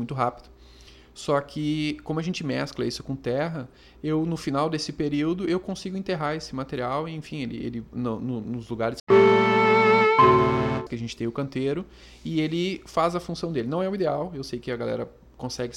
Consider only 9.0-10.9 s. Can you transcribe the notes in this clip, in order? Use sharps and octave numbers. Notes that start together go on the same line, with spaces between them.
A#2 G3 A3 G4 A4
D2 A2 C3 F#4 C6